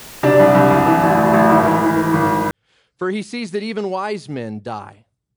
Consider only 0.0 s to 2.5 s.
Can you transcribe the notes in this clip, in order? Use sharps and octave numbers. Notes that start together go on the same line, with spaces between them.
C3 D4
C2
C2
C2
E3
A1
A1
A1
G#1 E4
E3
E3
E3
G#1